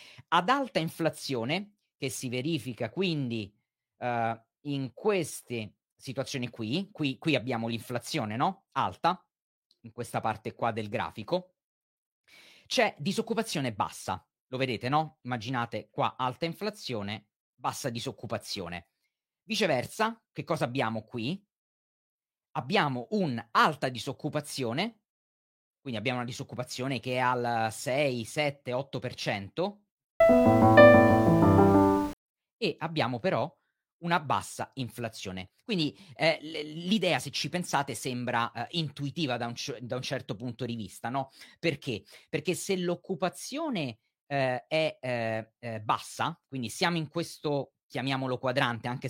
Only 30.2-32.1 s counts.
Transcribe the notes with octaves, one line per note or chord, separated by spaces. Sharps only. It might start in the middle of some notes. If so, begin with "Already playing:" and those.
Already playing: E5
B3
A2
A2
B3 D5
A2
A2
E3
G2
G3
D4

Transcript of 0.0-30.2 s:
Ad alta inflazione, che si verifica quindi uh, in queste situazioni qui, qui, qui abbiamo l'inflazione, no? Alta, in questa parte qua del grafico, c'è disoccupazione bassa. Lo vedete, no? Immaginate qua alta inflazione, bassa disoccupazione. Viceversa, che cosa abbiamo qui? Abbiamo un'alta disoccupazione, quindi abbiamo una disoccupazione che è al 6, 7, 8%